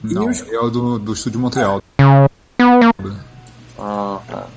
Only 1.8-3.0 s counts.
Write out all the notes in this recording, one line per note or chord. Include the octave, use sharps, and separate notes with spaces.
C#3
B3
A#3